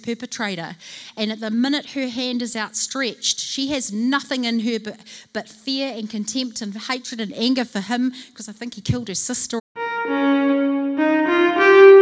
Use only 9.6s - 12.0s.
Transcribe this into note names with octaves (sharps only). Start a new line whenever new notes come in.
A#4
C#4
D#4
F4
G4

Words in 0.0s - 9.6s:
perpetrator. And at the minute her hand is outstretched, she has nothing in her but, but fear and contempt and hatred and anger for him, because I think he killed her sister